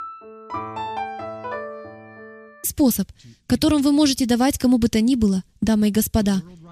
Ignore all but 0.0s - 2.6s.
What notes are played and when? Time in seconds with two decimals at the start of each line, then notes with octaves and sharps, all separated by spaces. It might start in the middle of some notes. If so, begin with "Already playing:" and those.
Already playing: E6
0.21 A3
0.50 B5
0.54 A2 D6
0.76 A5
0.86 A3
0.97 G5
1.19 A2 E5
1.44 B4
1.51 A3 D5
1.84 A2
2.16 A3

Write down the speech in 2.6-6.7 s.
способ, которым вы можете давать кому бы то ни было, дамы и господа.